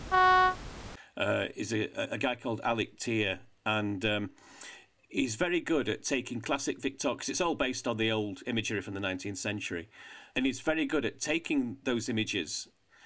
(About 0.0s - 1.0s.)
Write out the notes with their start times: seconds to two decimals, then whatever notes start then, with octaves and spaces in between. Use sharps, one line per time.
0.12 F#4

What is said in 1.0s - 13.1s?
Uh, is a, a guy called Alec Tier, and um, he's very good at taking classic Victor, because it's all based on the old imagery from the 19th century, and he's very good at taking those images